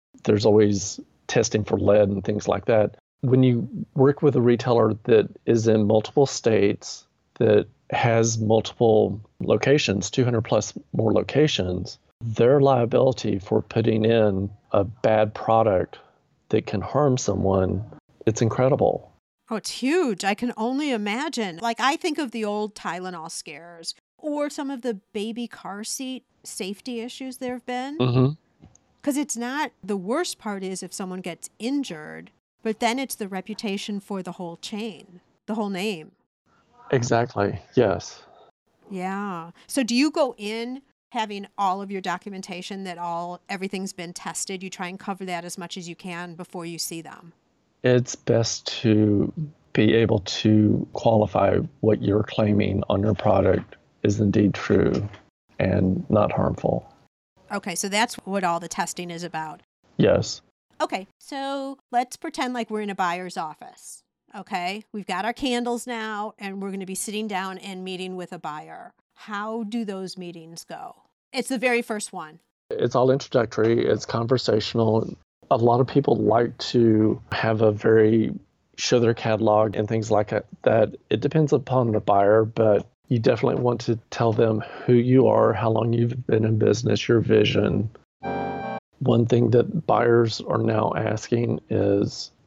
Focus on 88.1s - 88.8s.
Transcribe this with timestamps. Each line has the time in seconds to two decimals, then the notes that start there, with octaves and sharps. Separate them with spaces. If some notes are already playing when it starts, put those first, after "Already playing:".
88.23 F2 C#3 F#3 A#3 G5
88.60 B2 F#3 A3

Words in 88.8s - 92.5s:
One thing that buyers are now asking is